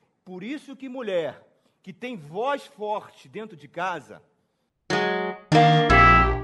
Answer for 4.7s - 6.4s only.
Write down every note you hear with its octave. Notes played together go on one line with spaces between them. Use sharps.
F#3 G#3
D#3 A#3 D4
A#1 F2 E4 G4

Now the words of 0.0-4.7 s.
Por isso que mulher que tem voz forte dentro de casa,